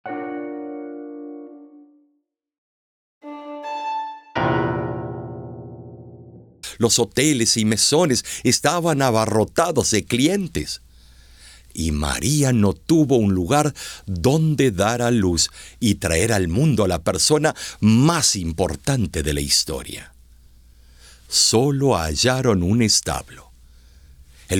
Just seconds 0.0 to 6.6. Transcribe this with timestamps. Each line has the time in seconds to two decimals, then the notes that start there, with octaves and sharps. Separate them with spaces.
0.06 D4 F4 A#4 C#5 D5 F#5
3.23 D4
3.64 A5
4.35 A#1 E2 C3 A#4 B4